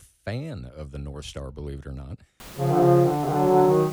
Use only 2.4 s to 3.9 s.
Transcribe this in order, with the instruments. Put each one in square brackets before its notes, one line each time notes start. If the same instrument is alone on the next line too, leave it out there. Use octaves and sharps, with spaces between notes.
[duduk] C#3 [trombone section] F3
[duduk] D3
C#3
D3
C#3
[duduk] D3 [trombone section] F#3
[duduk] D3
D#3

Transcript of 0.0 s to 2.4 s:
fan of the North Star, believe it or not.